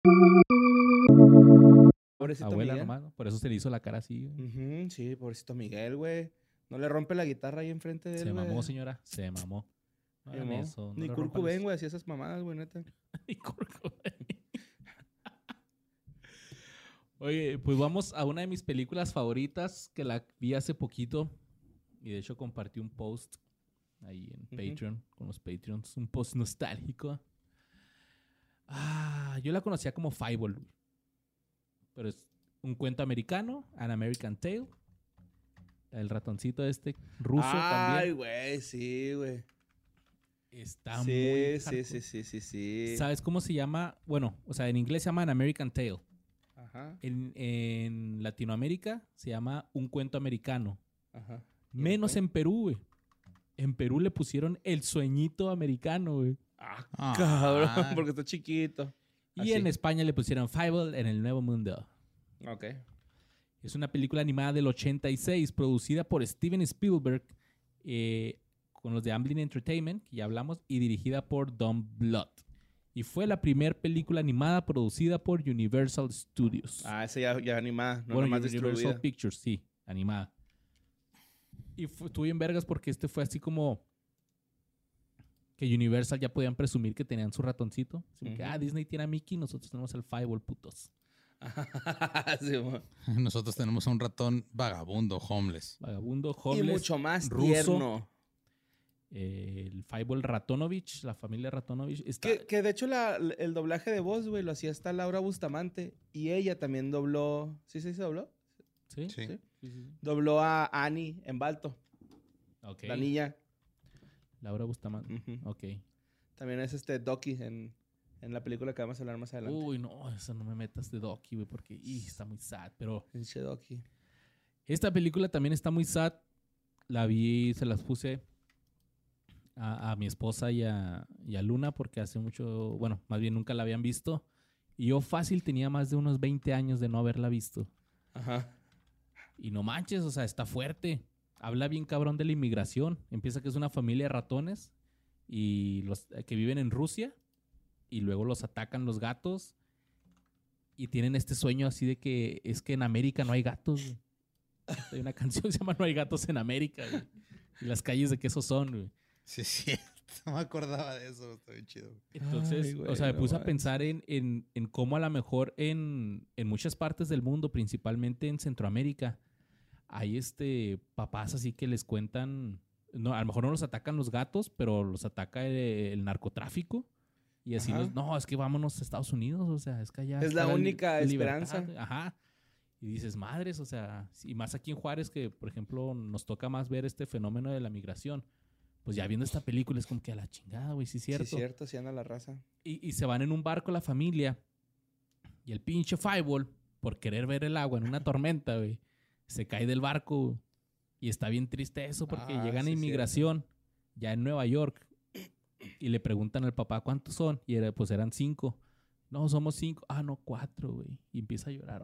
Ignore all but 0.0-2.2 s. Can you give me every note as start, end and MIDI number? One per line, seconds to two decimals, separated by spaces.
0.05 0.42 54
0.05 0.42 65
0.05 0.42 86
0.50 1.06 59
0.50 1.06 86
1.09 1.90 49
1.09 1.90 57
1.09 1.90 61
1.09 1.90 64